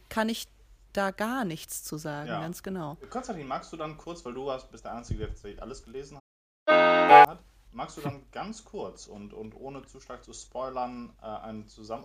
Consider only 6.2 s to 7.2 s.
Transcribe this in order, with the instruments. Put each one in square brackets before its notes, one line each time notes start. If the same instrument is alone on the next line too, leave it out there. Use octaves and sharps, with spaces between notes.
[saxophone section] F2 D#4
[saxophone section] D3 [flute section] B4 F#5 G#5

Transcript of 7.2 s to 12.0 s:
hat, magst du dann ganz kurz und, und ohne zu stark zu spoilern äh, einen, zusammen,